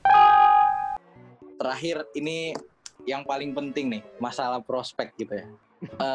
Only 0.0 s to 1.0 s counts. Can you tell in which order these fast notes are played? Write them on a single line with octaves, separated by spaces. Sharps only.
G5 G#5 D#6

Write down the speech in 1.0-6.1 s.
Terakhir ini yang paling penting nih masalah prospek gitu ya.